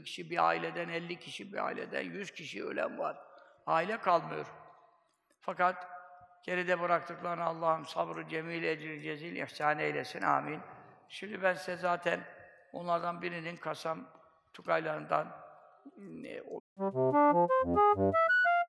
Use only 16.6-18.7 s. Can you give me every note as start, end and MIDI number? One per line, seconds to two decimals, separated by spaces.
16.79 16.88 55
16.93 17.10 48
17.13 17.31 62
17.32 17.45 53
17.50 17.62 72
17.62 17.75 41
17.76 17.92 68
17.95 18.10 43
18.14 18.27 76
18.29 18.45 90
18.46 18.61 77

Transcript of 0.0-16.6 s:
kişi, bir aileden 50 kişi, bir aileden 100 kişi ölen var. Aile kalmıyor. Fakat geride bıraktıklarını Allah'ım sabrı cemil, ecri cezil, ihsan eylesin. Amin. Şimdi ben size zaten onlardan birinin Kasam Tukaylarından o